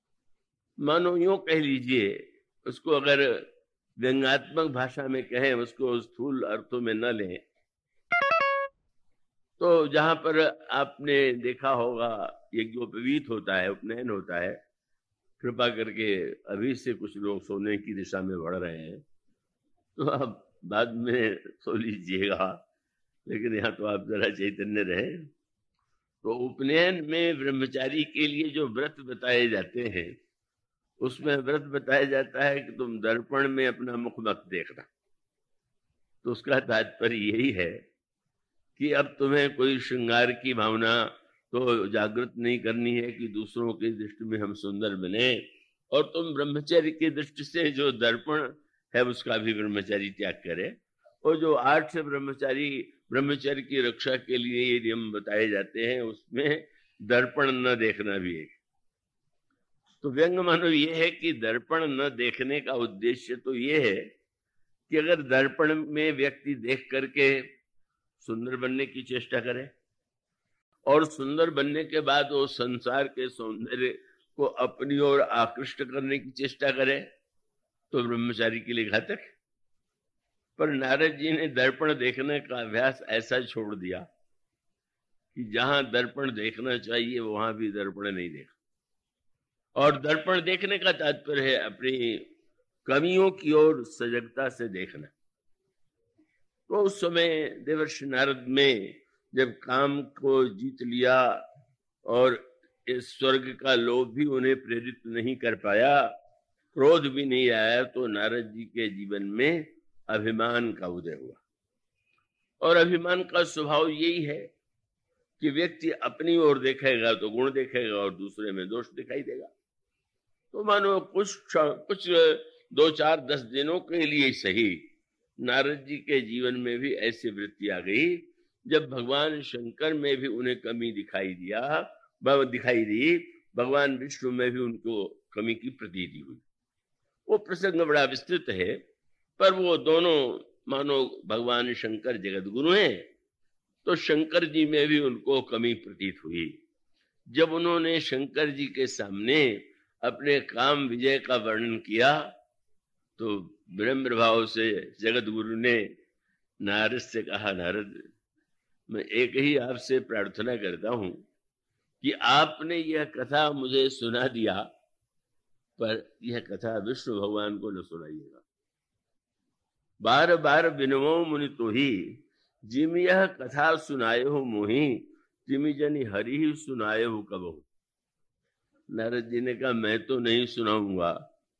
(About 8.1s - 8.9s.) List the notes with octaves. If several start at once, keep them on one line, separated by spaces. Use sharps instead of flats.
F5
C#5
E5
C#5